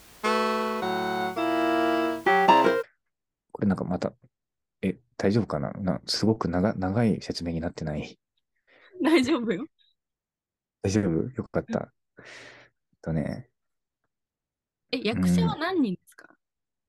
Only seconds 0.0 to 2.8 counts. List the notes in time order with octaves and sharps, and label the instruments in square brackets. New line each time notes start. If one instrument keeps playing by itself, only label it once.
[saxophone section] A3 F#4 B4
A2 F#3 F#5
A#2 A#3 E4
[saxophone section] F#3 [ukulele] G4
[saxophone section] C#3 C4 E4 [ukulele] D5 A#5
[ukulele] A#4 C5